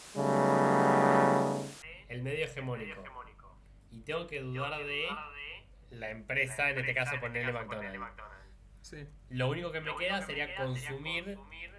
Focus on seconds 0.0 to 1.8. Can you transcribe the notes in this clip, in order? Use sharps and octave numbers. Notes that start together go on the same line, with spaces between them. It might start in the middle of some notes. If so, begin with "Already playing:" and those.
C#3 F#3 G3 A3 B3 D#4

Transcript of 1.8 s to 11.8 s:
el medio hegemónico. y tengo que dudar de la empresa, en este caso ponerle McDonald's. Lo único que me queda sería consumir